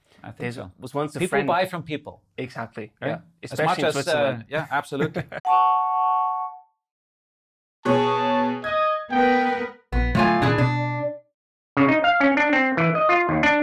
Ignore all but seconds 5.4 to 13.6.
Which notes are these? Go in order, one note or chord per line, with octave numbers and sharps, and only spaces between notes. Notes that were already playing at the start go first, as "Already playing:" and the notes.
F#5 A5 C#6
B2 G#4 C#5 A5
D#5 G#6
B3 A#4 B4 G5
A#1 B3
A2 D3 F#3 A3 F4 G#5
A#2 D#3 D4 E4 G#4
B2 D4
C#3
D#4
F5
C#4
D4
C4
E3
D#5
F4
D#2
D4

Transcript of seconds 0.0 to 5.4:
I think so. Was once a people friend... buy from people. Exactly. Right? Yeah. Especially as much as, uh, yeah, absolutely,